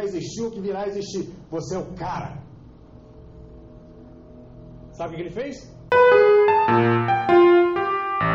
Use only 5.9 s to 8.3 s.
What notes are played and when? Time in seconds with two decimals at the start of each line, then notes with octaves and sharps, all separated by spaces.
5.92 B4
6.12 G#4
6.48 A5
6.68 A#2
7.08 G5
7.29 F4
7.76 G4
8.20 A1